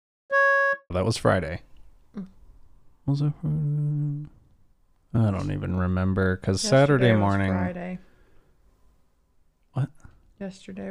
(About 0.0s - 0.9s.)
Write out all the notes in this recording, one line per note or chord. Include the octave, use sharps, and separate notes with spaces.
C#5